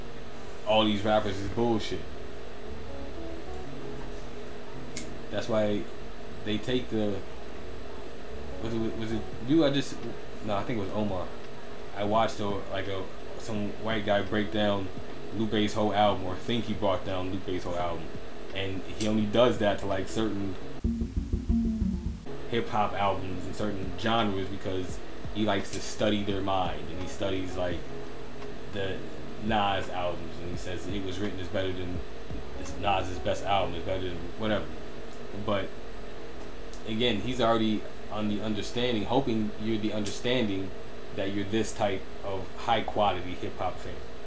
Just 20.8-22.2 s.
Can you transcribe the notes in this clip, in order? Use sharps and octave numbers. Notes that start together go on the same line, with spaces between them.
A#3
C4
C#4
C4
A#3
A3
F#3
F3
D#3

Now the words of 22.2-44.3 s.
hip hop albums and certain genres because he likes to study their mind, and he studies like the Nas albums, and he says it was written is better than Nas's best album is better than whatever. But again, he's already on the understanding, hoping you're the understanding that you're this type of high quality hip hop fan.